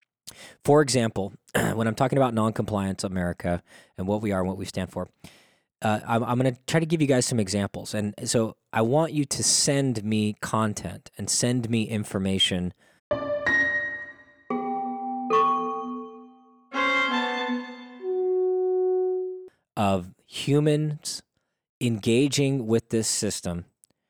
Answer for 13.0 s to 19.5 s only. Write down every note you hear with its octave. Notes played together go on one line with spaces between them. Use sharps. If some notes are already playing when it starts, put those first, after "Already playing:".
D5
A#6
B3 G#4 G5
A4 C#6
C#4 C5
B3 A5
F#4